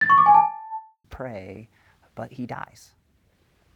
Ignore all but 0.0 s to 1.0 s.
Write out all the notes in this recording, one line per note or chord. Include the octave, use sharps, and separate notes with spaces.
A6
C#6
D6
G#5
A5